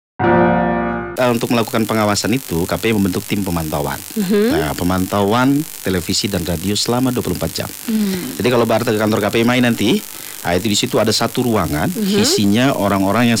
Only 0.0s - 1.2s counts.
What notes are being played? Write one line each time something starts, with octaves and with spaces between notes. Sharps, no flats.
C2 A#2 F3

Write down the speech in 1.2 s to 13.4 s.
uh, untuk melakukan pengawasan itu KPI membentuk tim pemantauan. Mm -hmm. Nah, pemantauan televisi dan radio selama 24 jam. Mm. Jadi kalau Barta ke kantor KPI main nanti, nah itu di situ ada satu ruangan mm -hmm. isinya orang-orang yang